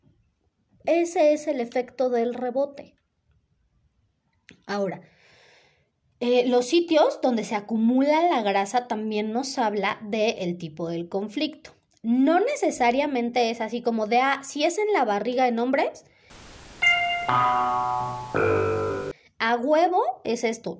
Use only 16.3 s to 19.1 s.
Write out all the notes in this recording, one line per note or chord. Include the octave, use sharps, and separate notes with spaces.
F5
B2
G1